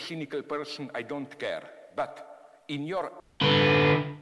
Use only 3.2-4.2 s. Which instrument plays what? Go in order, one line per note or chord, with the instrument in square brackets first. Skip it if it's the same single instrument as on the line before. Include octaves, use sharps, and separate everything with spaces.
[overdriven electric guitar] D3 B4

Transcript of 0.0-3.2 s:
cynical person, I don't care. But in your